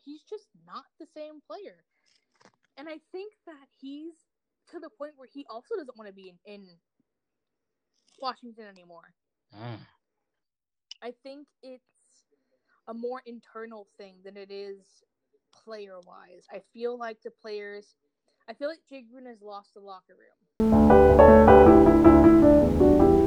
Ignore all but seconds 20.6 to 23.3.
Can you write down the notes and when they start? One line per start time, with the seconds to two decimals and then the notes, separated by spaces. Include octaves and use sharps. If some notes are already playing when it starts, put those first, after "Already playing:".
Already playing: A3
20.72 D2
20.90 D2 G4 B4
21.09 D2
21.19 A4 C#5
21.28 A3
21.47 D2 G4 B4
21.66 D2 E4 G4
21.86 D2 E4
22.04 D2 E4
22.24 D2 E4
22.42 D2 D4
22.61 E2
22.80 G3 D4 F#4
22.99 E2 E4 G4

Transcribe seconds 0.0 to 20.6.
He's just not the same player. And I think that he's to the point where he also doesn't want to be in, in Washington anymore. Mm. I think it's a more internal thing than it is player wise. I feel like the players, I feel like Jay Gruden has lost the locker room